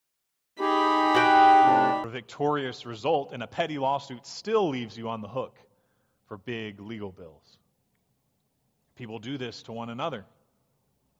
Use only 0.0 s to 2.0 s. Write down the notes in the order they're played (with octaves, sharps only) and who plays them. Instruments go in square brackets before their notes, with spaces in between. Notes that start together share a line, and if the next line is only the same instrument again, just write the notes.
[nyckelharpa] D#4 B5 [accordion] G4 G#4
[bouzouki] F#4 G5
[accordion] A2 C3 D4